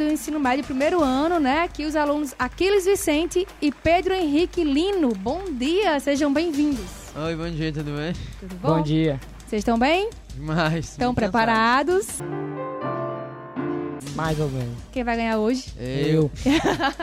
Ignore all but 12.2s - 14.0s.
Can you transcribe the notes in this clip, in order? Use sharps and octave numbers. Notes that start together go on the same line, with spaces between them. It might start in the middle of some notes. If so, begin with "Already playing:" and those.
Already playing: D2 D3 F3 F4
G4
C5
C2 C3 F3 A3 D5
F2 D3 F3